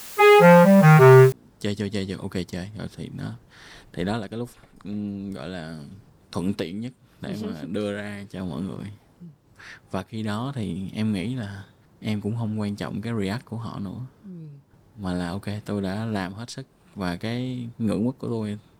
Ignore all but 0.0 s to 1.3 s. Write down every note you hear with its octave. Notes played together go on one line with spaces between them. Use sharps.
G#4
F3
G3
D#3
C3